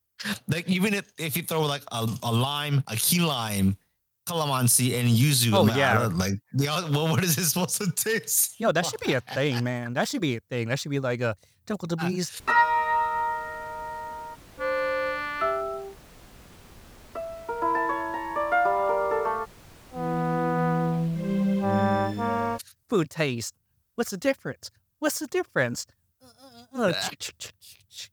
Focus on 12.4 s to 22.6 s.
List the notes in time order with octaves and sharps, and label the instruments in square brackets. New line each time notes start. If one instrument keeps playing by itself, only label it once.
[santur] A#4 D#5 A#5 E6
[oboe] D4 [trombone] C5
[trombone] G4 [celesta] E5 E6
[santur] E5
A#4
E4
A5
C#5
A#5
D5
F5
G3
A#4
A4
A3
[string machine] E3 [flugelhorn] B3
[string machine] G3 C5
[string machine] G#2 A6 [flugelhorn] G3
[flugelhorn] A#3 [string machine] C#5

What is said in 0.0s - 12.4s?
like even if, if you throw like a, a lime, a key lime, calamansi, and yuzu. Oh, I'm like, yeah. Like yeah, well, what is this supposed to taste? Yo, that should be a thing, man. That should be a thing. That should be like a Uncle Uh,